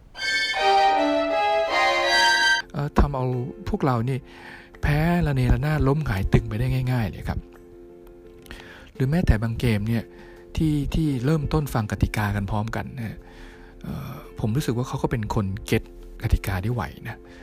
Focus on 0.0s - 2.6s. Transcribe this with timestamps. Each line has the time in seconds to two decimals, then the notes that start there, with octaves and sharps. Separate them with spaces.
0.19 G6 A6 C#7
0.58 G4 A#4 D#5 G5
0.93 D4 E5
1.31 G#4 E5
1.71 F4 C#5 D#5 G5 A#5 C6
2.08 A#5 G6 G#6 B6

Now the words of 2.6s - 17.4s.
ทำเอาพวกเรานี่แพ้ละเนระนาดล้มหายตึงไปได้ง่าย ๆ เลยครับหรือแม้แต่บางเกมเนี่ยที่ที่เริ่มต้นฟังกติกากันพร้อมกันนะผมรู้สึกว่าเขาก็เป็นคนเก็ตกติกาได้ไหวนะ